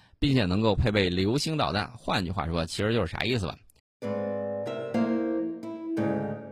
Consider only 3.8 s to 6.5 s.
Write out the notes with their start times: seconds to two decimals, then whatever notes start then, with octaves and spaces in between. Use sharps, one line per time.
4.02 G#2 C4 B4 D5
4.66 C3 A#4 E5
4.94 F2 A#3 E4 C5 F5
5.63 E4
5.97 D2 G#2 C#3